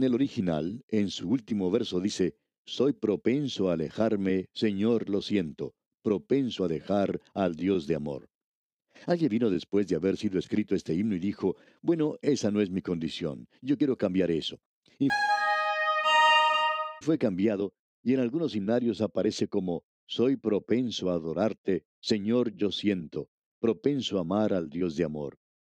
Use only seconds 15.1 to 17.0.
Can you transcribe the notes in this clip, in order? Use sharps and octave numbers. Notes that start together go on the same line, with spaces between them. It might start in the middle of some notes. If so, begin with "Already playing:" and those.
Already playing: G#5
D#5
A#5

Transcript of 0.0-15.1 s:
el original, en su último verso dice, Soy propenso a alejarme, Señor, lo siento, propenso a dejar al Dios de amor. Alguien vino después de haber sido escrito este himno y dijo, bueno, esa no es mi condición, yo quiero cambiar eso. Y